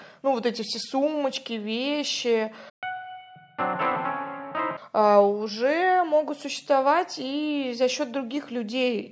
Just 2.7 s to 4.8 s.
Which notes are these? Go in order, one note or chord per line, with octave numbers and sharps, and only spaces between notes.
F#5
F#3 C4 D4
B3 C4 D4 E4 A4 C#5
C#4
D#4 E4 C5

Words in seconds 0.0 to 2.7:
ну вот эти все сумочки, вещи,